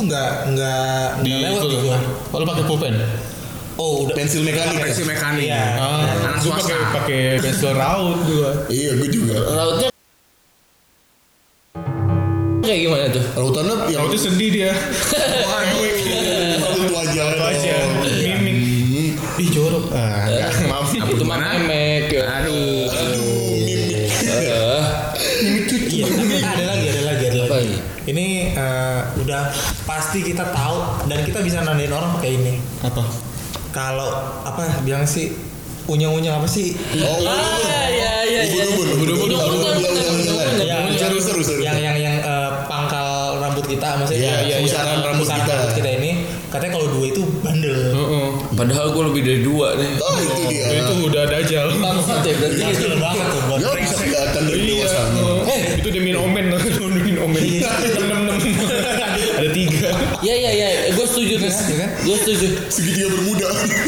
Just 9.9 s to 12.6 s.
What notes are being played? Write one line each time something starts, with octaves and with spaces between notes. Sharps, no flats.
E2
C3
G2
E2